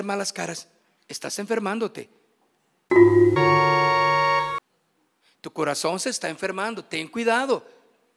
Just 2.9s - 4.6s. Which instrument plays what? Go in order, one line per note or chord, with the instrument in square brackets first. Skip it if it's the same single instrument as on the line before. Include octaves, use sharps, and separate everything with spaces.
[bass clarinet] G#2 [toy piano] F4 F#4
[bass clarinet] D3 [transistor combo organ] A#4 C#5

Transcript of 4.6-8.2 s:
Tu corazón se está enfermando, ten cuidado,